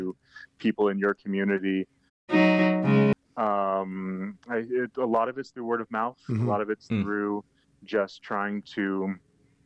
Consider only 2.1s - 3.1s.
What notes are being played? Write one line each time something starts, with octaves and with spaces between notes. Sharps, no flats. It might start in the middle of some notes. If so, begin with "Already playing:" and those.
F#3 D#4
C#3 G#3